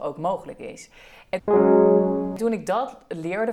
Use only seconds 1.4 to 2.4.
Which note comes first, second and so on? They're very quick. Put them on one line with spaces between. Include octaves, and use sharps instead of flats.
G#3 G#4 F#3 C#4